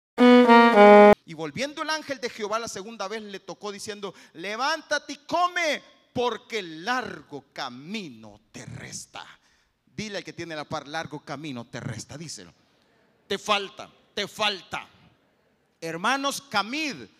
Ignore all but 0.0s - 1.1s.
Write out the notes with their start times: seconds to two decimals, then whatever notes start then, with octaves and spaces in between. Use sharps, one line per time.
0.19 B3
0.47 A#3
0.75 G#3